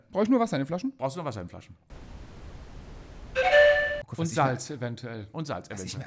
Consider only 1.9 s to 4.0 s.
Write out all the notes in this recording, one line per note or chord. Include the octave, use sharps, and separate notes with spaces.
C5
F#5
D5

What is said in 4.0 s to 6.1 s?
Und Salz eventuell. Und Salz Was ich eventuell.